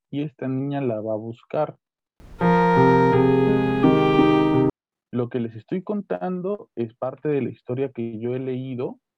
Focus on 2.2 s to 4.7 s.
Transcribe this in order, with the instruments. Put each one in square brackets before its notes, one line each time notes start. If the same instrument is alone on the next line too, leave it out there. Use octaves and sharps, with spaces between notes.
[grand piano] F3 [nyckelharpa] A#4
[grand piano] C3
[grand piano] C3 [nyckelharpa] G#4
[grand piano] G#3
[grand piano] D#3 [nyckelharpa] G4
[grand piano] D#4
C3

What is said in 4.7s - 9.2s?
Lo que les estoy contando es parte de la historia que yo he leído,